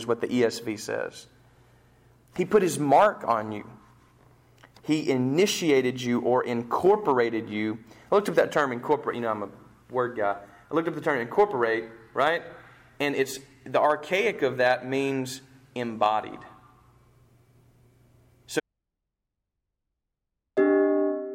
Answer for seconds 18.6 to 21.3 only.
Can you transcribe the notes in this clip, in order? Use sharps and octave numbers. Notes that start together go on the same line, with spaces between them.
C4 D4 G4 D#5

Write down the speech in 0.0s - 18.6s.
is what the ESV says. He put his mark on you. He initiated you or incorporated you. I looked up that term incorporate. You know, I'm a word guy. I looked up the term incorporate, right? And it's the archaic of that means embodied. So